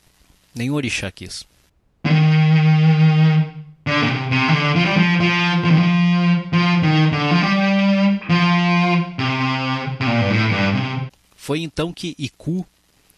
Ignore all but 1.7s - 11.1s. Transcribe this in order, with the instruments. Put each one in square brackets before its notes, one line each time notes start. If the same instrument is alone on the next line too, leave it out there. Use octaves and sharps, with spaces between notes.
[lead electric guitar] D3
D#3
D3
A#2
C3
C3
D#3
D3
F3
G3
F3
F3
F3
D#3
F3
F3
D#3
D3
F3
G3
F3
C3
C3
A#2
G2
A2
G2
C3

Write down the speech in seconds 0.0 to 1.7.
Nenhum orixá quis.